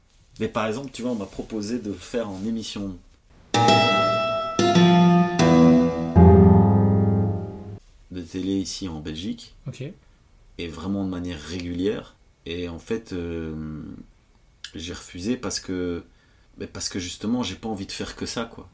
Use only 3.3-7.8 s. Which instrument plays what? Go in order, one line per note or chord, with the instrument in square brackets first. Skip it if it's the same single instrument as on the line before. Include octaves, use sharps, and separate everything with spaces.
[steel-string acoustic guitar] A#2
E5
F4
F3
E2
[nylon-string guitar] F2 G#2 F3 G3